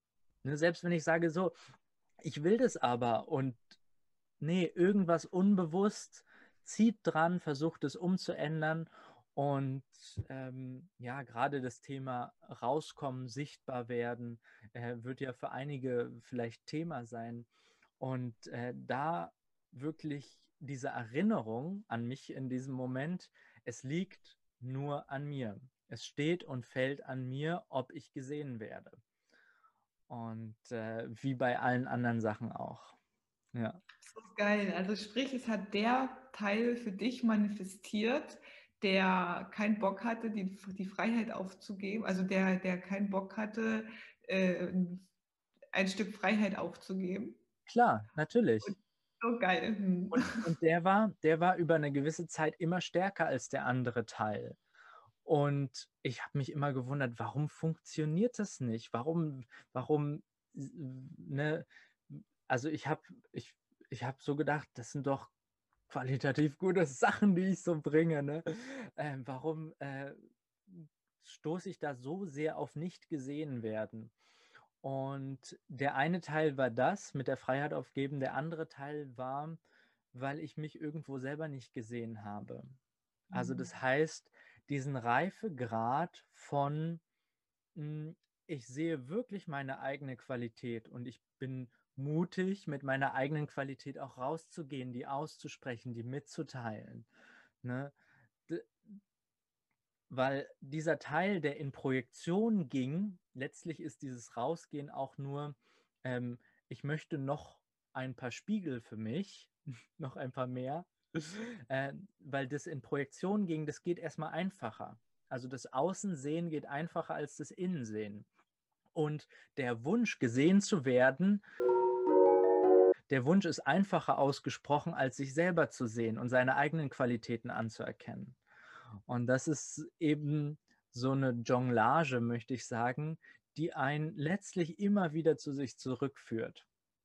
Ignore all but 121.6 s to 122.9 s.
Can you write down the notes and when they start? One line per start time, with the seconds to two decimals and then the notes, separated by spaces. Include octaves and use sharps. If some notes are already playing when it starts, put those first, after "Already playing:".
Already playing: F#4 B4
121.69 A#5
122.07 D#4 F#4 A#4 C#5 A#5
122.26 G#5
122.44 E5
122.62 D#4 F#4 A#4 C#5 F#5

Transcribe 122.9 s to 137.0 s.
der Wunsch ist einfacher ausgesprochen, als sich selber zu sehen und seine eigenen Qualitäten anzuerkennen. Und das ist eben so eine Jonglage, möchte ich sagen, die einen letztlich immer wieder zu sich zurückführt.